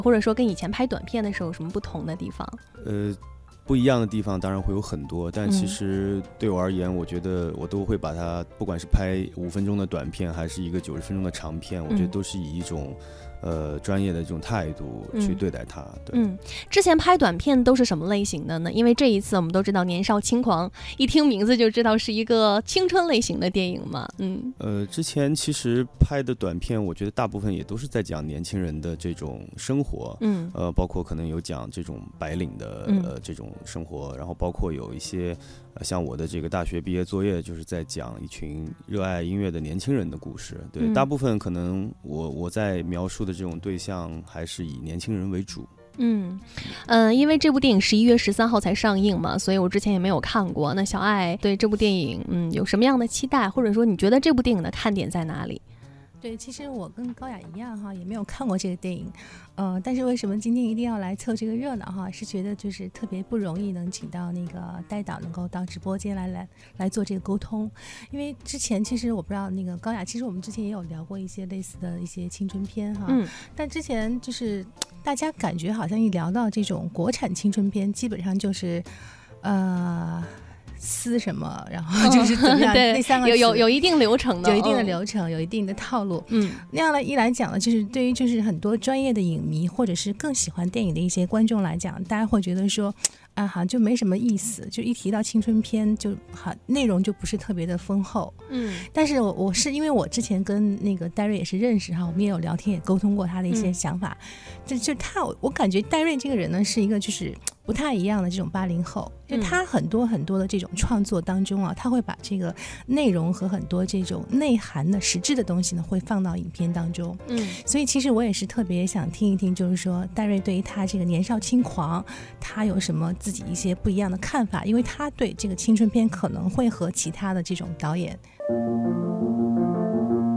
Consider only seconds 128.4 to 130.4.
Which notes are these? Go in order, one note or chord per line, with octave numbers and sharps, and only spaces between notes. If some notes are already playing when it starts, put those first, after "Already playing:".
Already playing: D5
A#2
A#2
F3
A3
A#2
A#2
F3
A3
A#2
A#2